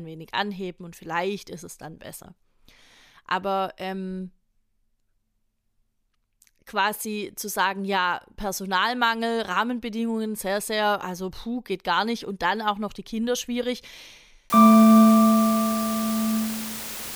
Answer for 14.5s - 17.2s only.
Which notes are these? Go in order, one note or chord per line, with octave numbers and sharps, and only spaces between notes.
A3 D6